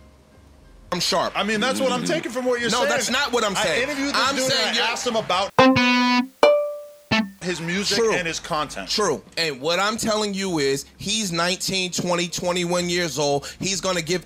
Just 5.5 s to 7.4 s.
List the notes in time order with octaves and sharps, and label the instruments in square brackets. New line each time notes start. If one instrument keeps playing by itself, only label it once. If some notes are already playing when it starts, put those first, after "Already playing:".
[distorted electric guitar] C4 [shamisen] C5
[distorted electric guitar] B3
[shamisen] D5
[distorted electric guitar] A3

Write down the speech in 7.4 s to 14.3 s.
his music True. and his content. True. And what I'm telling you is he's 19, 20, 21 years old. He's going to give